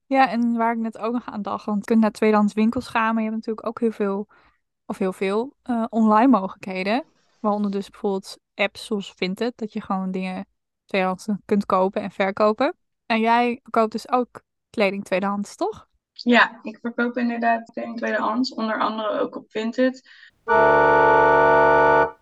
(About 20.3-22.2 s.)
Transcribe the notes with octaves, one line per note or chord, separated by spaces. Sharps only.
D2 A3 A4 A#4 D6 F#6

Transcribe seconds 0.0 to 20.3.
Ja, en waar ik net ook nog aan dacht, want je kunt naar tweedehands winkels gaan, maar je hebt natuurlijk ook heel veel of heel veel, uh, online mogelijkheden. Waaronder dus bijvoorbeeld apps zoals Vinted, dat je gewoon dingen tweedehands kunt kopen en verkopen. En jij verkoopt dus ook kleding tweedehands, toch? Ja, ik verkoop inderdaad kleding tweedehands, onder andere ook op Vinted.